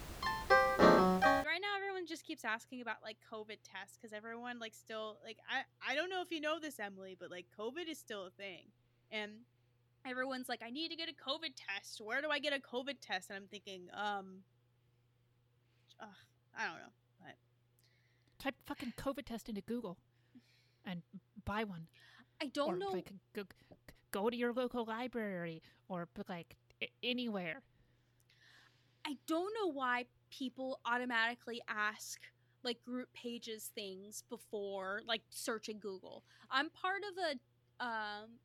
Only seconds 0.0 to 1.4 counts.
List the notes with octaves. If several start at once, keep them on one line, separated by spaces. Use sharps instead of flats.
A5 C6
G4 C5
E2 C#3 F3 A3 D4 D#4
F#3
C#4 D#5 G5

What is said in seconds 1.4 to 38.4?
right now, everyone just keeps asking about like COVID tests because everyone like still like I, I don't know if you know this, Emily, but like COVID is still a thing, and everyone's like, I need to get a COVID test. Where do I get a COVID test? And I'm thinking, um, ugh, I don't know. Type fucking COVID test into Google and buy one. I don't or, know. Like, go, go to your local library or like anywhere. I don't know why people automatically ask like group pages things before like searching Google. I'm part of a um,